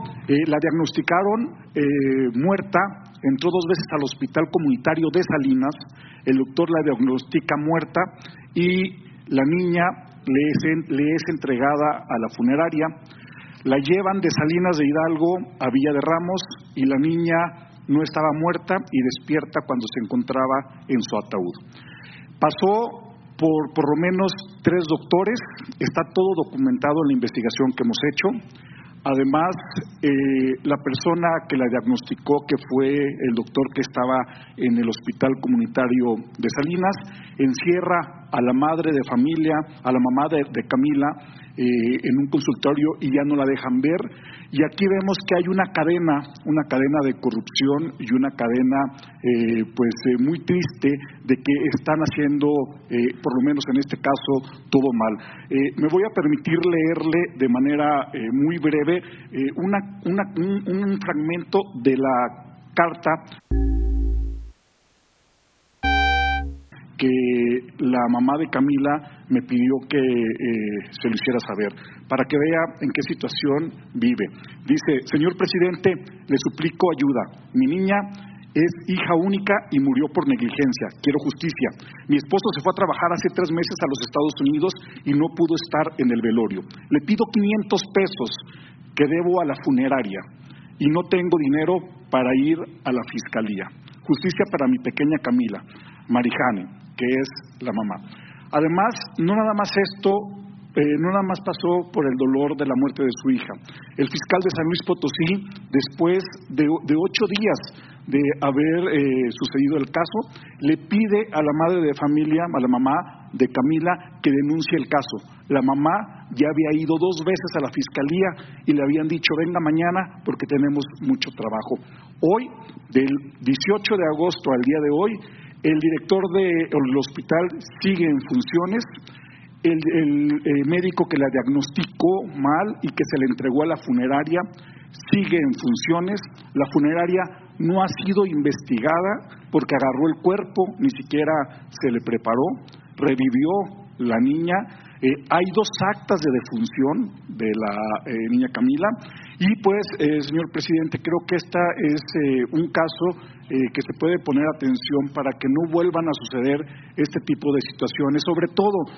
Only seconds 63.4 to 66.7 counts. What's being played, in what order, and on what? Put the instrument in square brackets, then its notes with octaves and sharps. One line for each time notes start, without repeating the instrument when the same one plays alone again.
[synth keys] A1
[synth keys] C#2 [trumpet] G5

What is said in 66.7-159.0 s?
que la mamá de Camila me pidió que eh, se lo hiciera saber, para que vea en qué situación vive. Dice, señor presidente, le suplico ayuda. Mi niña es hija única y murió por negligencia. Quiero justicia. Mi esposo se fue a trabajar hace tres meses a los Estados Unidos y no pudo estar en el velorio. Le pido 500 pesos que debo a la funeraria y no tengo dinero para ir a la fiscalía. Justicia para mi pequeña Camila, Marijane que es la mamá. Además, no nada más esto, eh, no nada más pasó por el dolor de la muerte de su hija. El fiscal de San Luis Potosí, después de, ocho días de haber eh, sucedido el caso, le pide a la madre de familia, a la mamá de Camila, que denuncie el caso. La mamá ya había ido dos veces a la fiscalía y le habían dicho, venga mañana porque tenemos mucho trabajo. Hoy, del 18 de agosto al día de hoy, el director del hospital sigue en funciones, el, eh, médico que la diagnosticó mal y que se le entregó a la funeraria sigue en funciones, la funeraria no ha sido investigada porque agarró el cuerpo, ni siquiera se le preparó, revivió la niña, eh, hay dos actas de defunción de la eh, niña Camila y pues, señor presidente, creo que este es un caso eh, que se puede poner atención para que no vuelvan a suceder este tipo de situaciones, sobre todo